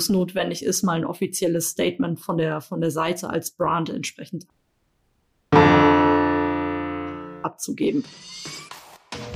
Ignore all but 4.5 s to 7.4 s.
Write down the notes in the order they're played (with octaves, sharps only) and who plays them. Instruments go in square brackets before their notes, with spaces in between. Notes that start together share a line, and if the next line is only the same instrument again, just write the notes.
[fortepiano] F2 D3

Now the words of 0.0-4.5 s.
es notwendig ist, mal ein offizielles Statement von der, von der Seite als Brand entsprechend